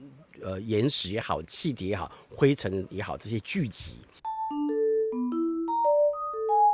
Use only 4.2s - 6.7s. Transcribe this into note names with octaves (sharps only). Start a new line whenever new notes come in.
A5
D4
A4
B3
E4
A#5
D5
D#6
A4
G#5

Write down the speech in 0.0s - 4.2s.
呃岩石也好、气体也好、灰尘也好这些聚集，